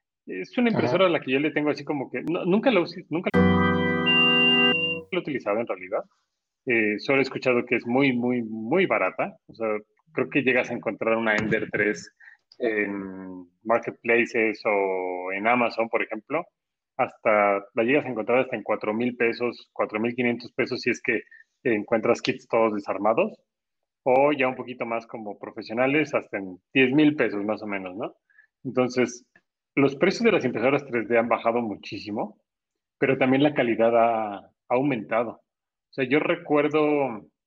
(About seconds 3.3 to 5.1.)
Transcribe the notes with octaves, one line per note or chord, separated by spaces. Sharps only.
F#2 E3 B3 G4
F7